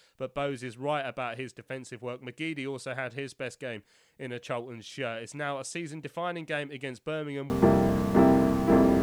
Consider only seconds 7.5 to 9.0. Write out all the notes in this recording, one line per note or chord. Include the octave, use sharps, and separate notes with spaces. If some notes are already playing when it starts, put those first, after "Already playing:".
Already playing: F2 C3 G3 A#3
F2 C3 G3 A#3 E4
F2 C3 G3 A#3 E4
F2 C3 G3 A#3 E4